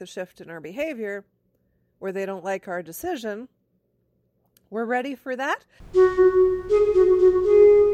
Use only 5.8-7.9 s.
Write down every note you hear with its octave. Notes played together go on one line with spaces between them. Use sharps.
F#4
G#4
F#4
F#4
G#4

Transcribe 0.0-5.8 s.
the shift in our behavior or they don't like our decision, we're ready for that